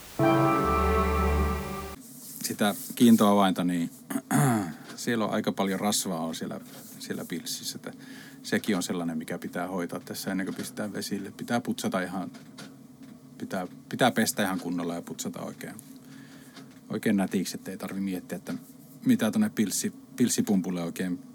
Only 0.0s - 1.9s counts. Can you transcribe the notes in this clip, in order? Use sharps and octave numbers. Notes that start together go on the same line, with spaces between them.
C#3 F#3 G3 A3 E4 G4 G5
D2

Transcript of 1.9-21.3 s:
sitä kiintoavainta, niin siellä on aika paljon rasvaa on siellä, siellä pilssissä. Että sekin on sellainen, mikä pitää hoitaa tässä ennen kuin pistetään vesille. Pitää putsata ihan, pitää, pitää pestä ihan kunnolla ja putsata oikein, oikein nätiksi, että ei tarvi miettiä, että mitä tuonne pilssi, pilssipumpulle oikein